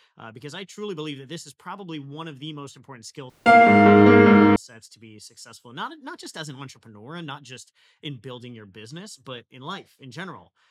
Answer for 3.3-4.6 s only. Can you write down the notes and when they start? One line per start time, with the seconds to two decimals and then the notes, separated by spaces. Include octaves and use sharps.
3.46 A#3 F5
3.66 G#2
3.86 G#2
4.06 A#3
4.26 G#2